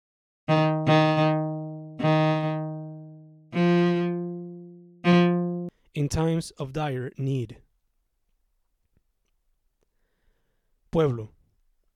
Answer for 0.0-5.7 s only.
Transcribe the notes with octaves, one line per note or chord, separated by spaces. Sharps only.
D#3
D#3
D#3
F3
F3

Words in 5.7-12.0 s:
in times of dire need. Pueblo.